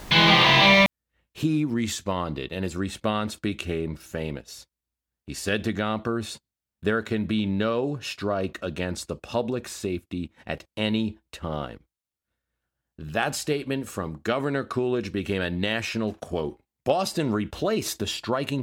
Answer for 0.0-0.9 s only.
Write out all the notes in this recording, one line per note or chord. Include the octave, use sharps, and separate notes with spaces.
E3 G#3
F3 G4
A#3 E4
G3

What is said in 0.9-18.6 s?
he responded, and his response became famous. He said to Gompers, There can be no strike against the public safety at any time. That statement from Governor Coolidge became a national quote. Boston replaced the striking